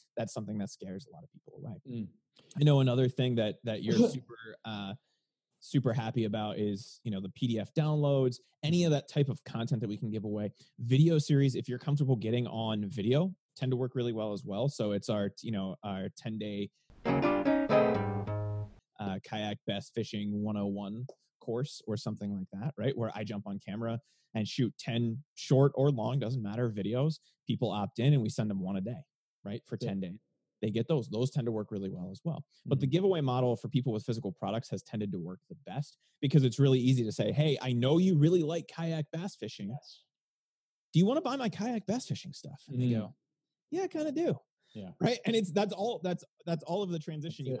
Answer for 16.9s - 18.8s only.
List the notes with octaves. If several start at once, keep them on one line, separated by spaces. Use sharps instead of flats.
D#2 C#3 F#3 A#3
G3 D4 F4
C#4 D#4
B1 A3 B3 C4 G#4 D#5
G#2 G3
G#2